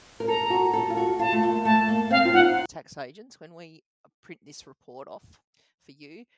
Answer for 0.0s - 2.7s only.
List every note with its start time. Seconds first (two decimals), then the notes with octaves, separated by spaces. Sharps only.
0.20 A#4
0.27 A4 A#5
0.50 F#4
0.73 A4
0.90 F4
0.97 F#4
1.19 F4 A5
1.32 A3
1.43 A#3
1.65 A3 A5
1.88 A#3
2.11 C4 F5
2.25 F4
2.34 D#4 F#5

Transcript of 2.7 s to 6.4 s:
tax agents when we uh, print this report off for you